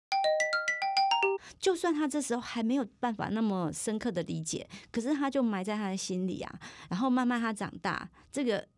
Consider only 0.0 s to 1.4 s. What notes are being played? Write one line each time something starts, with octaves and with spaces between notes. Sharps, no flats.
G5
D#5
B6
F6
B6
G5
G5
A#5
G4